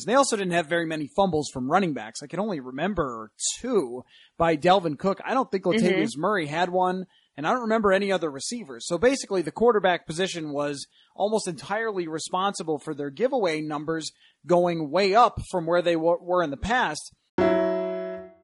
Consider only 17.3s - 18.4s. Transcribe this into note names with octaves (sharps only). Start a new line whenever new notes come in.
F#3 E4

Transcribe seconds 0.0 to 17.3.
They also didn't have very many fumbles from running backs. I can only remember two by Dalvin Cook. I don't think Latavius mm-hmm. Murray had one, and I don't remember any other receivers. So basically, the quarterback position was almost entirely responsible for their giveaway numbers going way up from where they were in the past.